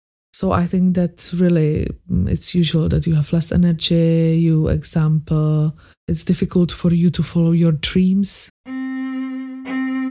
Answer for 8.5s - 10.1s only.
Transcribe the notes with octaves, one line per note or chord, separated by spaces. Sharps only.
C4
C4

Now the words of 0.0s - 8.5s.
so i think that really mm, it's usual that you have less energy you example it's difficult for you to follow your dreams